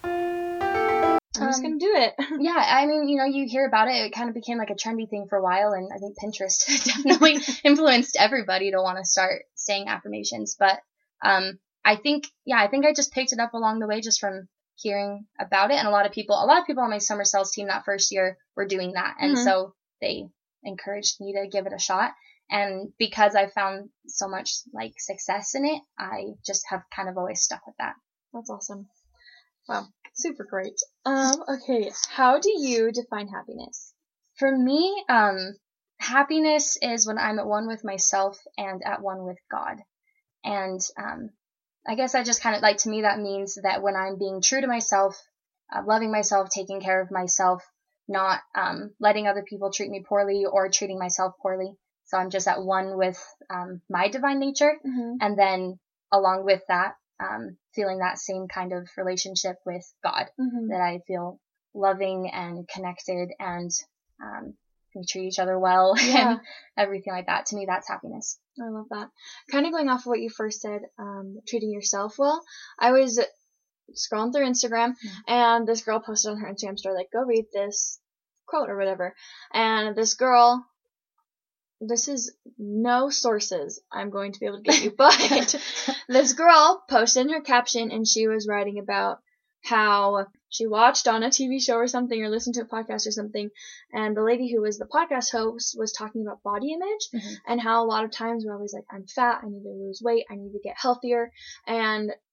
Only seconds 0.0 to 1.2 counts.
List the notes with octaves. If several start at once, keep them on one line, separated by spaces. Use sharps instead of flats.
F4
G4
A4
G4
E4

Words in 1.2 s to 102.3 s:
I'm just Um, gonna do it? yeah, I mean, you know, you hear about it. It kind of became like a trendy thing for a while, and I think Pinterest definitely influenced everybody to want to start saying affirmations. But um, I think, yeah, I think I just picked it up along the way just from hearing about it, and a lot of people, a lot of people on my summer sales team that first year were doing that, and Mhm. so they encouraged me to give it a shot. And because I found so much like success in it, I just have kind of always stuck with that. That's awesome. Wow, super great. Um, okay, how do you define happiness? For me, um, happiness is when I'm at one with myself and at one with God. And um, I guess I just kind of like to me that means that when I'm being true to myself, uh, loving myself, taking care of myself, not um, letting other people treat me poorly or treating myself poorly. So I'm just at one with um, my divine nature, Mm-hmm. and then along with that, um, feeling that same kind of relationship with God Mm-hmm. that I feel loving and connected and um, we treat each other well Yeah. and everything like that. To me, that's happiness. I love that. Kind of going off of what you first said, um, treating yourself well. I was scrolling through Instagram and this girl posted on her Instagram story, like, go read this quote or whatever. And this girl, this is no sources I'm going to be able to get you, but this girl posted in her caption and she was writing about how she watched on a TV show or something or listened to a podcast or something and the lady who was the podcast host was talking about body image Mhm. and how a lot of times we're always like I'm fat, I need to lose weight, I need to get healthier and